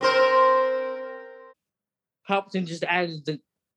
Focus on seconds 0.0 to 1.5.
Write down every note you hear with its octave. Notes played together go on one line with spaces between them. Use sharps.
C4 A#4 C5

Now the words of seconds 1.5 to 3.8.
Palpatine just added the